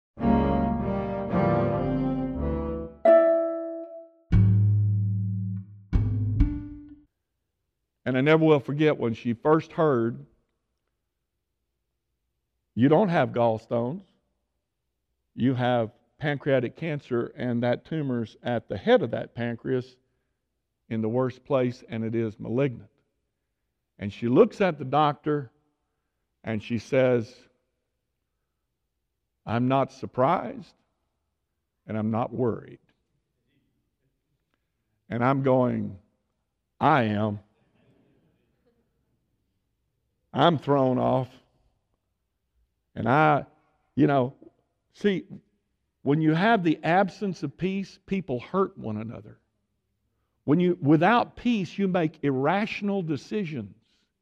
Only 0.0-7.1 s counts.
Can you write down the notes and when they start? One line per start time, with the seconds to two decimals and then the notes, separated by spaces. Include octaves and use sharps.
0.20 F#1 C#2 G3 G#3 A#3 C#4
0.76 A#2 D#3 G3 A#3
1.29 E2 A2 D3 F3 G3 A#3
1.75 G1 C4
2.37 D2 E3
3.05 E4 D5 E5
4.32 G#2 F#3
5.93 G#1 B2
6.40 D4